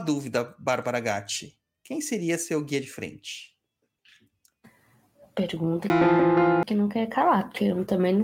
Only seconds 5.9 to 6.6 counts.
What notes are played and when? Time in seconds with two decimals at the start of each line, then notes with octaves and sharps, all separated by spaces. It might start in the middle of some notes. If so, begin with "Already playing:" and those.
Already playing: E3 F4
6.01 F3
6.19 F3
6.37 F4